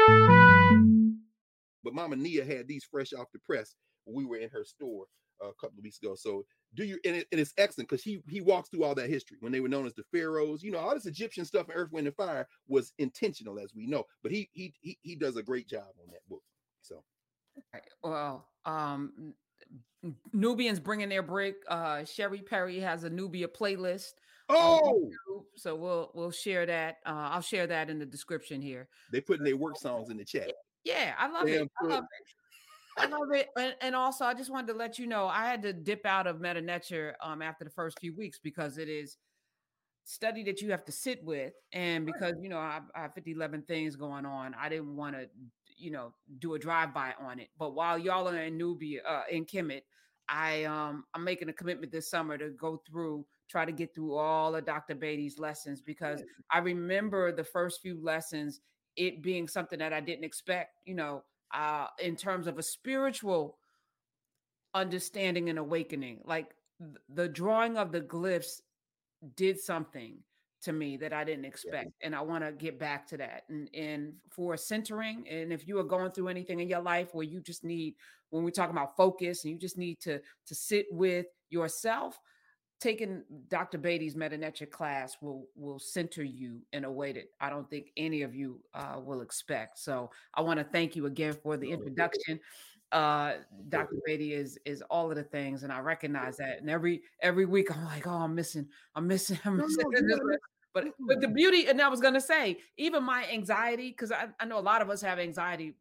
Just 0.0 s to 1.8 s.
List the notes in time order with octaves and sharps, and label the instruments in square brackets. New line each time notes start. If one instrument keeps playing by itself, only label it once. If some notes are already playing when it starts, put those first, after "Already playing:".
Already playing: [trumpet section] A4
[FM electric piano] A2
[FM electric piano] F3 [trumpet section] B4
[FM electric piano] G2
A3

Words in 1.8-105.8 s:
But Mama Nia had these fresh off the press. We were in her store uh, a couple of weeks ago. So do you and, it, and it's excellent because he he walks through all that history when they were known as the pharaohs. You know, all this Egyptian stuff in Earth, Wind, and Fire was intentional, as we know. But he he he, he does a great job on that book. So, well, um, Knubians bringing their brick. Uh, Sherry Perry has a Knubia playlist. Oh, so we'll we'll share that. Uh, I'll share that in the description here. They putting their work songs in the chat. Yeah, I love Damn it. I love it. I love it. And, and, also, I just wanted to let you know I had to dip out of Metu Neter um, after the first few weeks because it is study that you have to sit with. And because, you know, I, I have 50, 11 things going on, I didn't want to, you know, do a drive by on it. But while y'all are in Knubia, uh, in Kemet, I um I'm making a commitment this summer to go through try to get through all of Dr. Beatty's lessons because I remember the first few lessons it being something that I didn't expect, you know, uh in terms of a spiritual understanding and awakening. Like the drawing of the glyphs did something to me that I didn't expect. Yes. And I want to get back to that. And and for centering, and if you are going through anything in your life where you just need, when we're talking about focus and you just need to to sit with yourself, taking Dr. Beatty's Metu Neter class will will center you in a way that I don't think any of you uh, will expect. So I want to thank you again for the introduction. Uh, Dr. Beatty is is all of the things, and I recognize that. And every every week I'm like, oh, I'm missing, I'm missing, I'm missing. But but the beauty, and I was gonna say, even my anxiety, because I, I know a lot of us have anxiety.